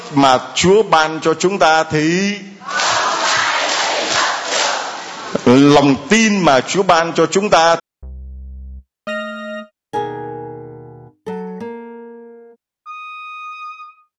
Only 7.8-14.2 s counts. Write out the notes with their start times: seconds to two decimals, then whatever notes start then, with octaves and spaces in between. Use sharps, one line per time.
8.03 C2
9.07 A3 D#5 F6 A#6
9.93 D#2 B2 G#4 A#4 G#5
11.26 F#3 A4
11.60 A#3
12.87 D#6